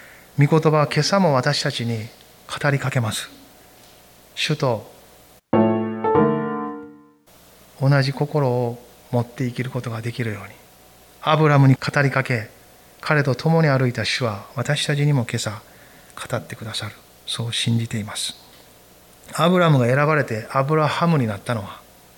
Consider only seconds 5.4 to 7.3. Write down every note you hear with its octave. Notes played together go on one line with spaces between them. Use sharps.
A2 F3 A3 C#5
A4
D3 A3 A#4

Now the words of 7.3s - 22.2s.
同じ心を持って生きることができるようにアブラムに語りかけ彼と共に歩いた主は私たちにも今朝語ってくださる。そう信じています。アブラムが選ばれてアブラハムになったのは